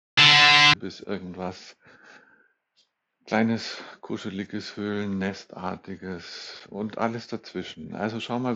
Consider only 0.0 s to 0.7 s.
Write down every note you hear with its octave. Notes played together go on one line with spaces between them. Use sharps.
D3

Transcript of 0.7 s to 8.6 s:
bis irgendwas kleines, kuscheliges Höhlen, Nestartiges und alles dazwischen. Also schau mal